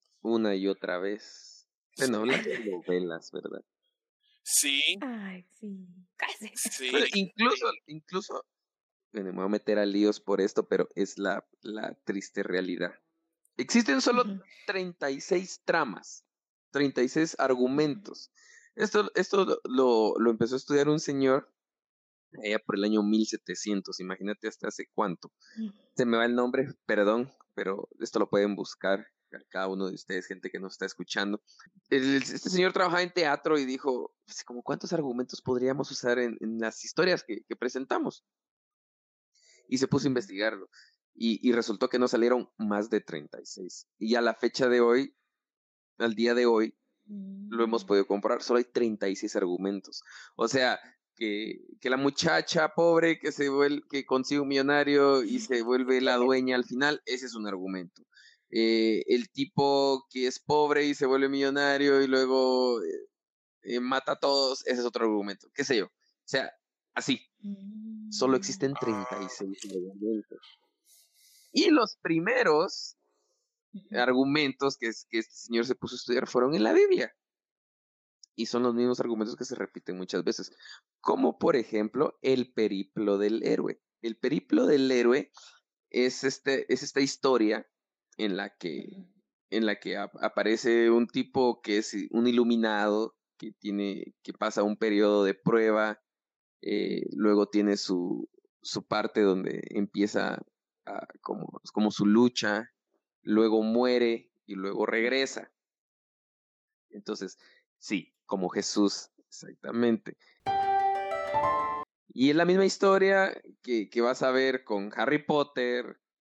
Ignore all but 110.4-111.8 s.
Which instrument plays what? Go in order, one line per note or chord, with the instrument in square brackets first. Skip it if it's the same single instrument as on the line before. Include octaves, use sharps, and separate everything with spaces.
[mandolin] G4 [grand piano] G5
[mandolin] G4
G4
D5
E5
D4
[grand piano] A5
[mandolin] E5 [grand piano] C6
[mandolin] D4